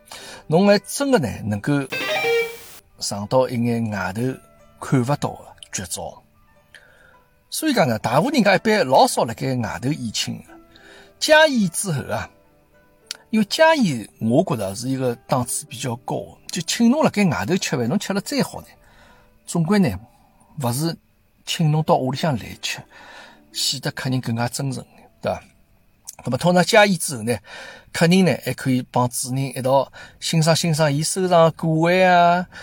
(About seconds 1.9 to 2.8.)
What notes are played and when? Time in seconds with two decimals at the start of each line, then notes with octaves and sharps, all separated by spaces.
1.93 C5
2.00 G4
2.08 D#5
2.16 G5
2.24 A#4